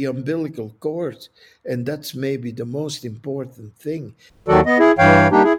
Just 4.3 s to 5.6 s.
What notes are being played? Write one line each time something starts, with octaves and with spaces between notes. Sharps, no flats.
D#2 D#3 F#3 F#4 A4 D5
B3 D#5
E4 G#4
G2 E3 C#5 F5 G5
G3 A#3 D4 D#4 G4
E4 G#4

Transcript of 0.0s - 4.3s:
umbilical cord, and that's maybe the most important thing.